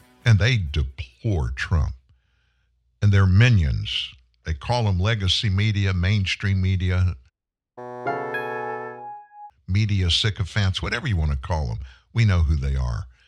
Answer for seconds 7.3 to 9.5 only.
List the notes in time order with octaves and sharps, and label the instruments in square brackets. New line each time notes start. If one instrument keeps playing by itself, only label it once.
[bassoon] B2
[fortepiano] C#3 F5 [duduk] A4
[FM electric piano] G#5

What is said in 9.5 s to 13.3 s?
media sycophants, whatever you want to call them. We know who they are.